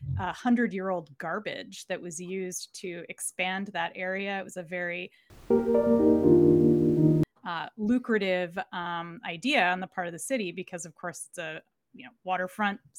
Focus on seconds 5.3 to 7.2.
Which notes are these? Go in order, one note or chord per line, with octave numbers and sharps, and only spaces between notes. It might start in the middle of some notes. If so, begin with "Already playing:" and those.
A#3 G4 A#4
A#4 D5
A#3
D#4 G4
D#3 D4 F4
A#3
D#3 D#4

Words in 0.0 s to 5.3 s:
a hundred year old garbage that was used to expand that area. It was a very